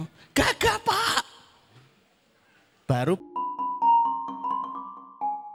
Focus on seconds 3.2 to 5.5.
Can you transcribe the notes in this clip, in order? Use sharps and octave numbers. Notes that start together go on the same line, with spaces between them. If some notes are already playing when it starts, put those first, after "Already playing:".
Already playing: D4 F4
B5
B5
A#5
C6
C#6
B5
C6
C#6
D6
C#6
G#5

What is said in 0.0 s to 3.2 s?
gagak pak? Baru